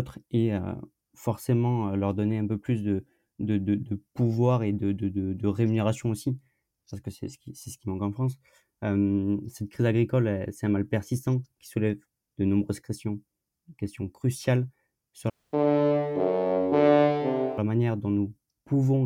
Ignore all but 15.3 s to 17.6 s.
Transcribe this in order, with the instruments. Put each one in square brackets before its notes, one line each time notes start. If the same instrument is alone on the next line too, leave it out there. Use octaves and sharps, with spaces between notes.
[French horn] D3
F#2
D3
C3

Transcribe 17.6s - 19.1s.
la manière dont nous pouvons